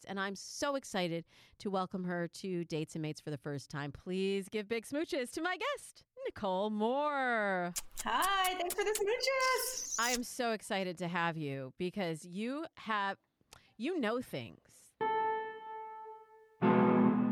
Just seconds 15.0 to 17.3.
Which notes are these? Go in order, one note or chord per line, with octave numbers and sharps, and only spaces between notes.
A4
B1 F3 G#3 B3 F#4 A4